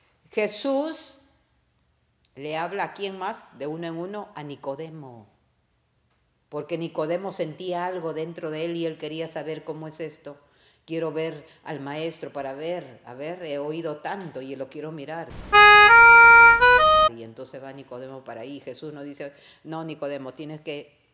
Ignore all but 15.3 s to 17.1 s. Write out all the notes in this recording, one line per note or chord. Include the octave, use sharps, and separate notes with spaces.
G#4
A#4
B4
D#5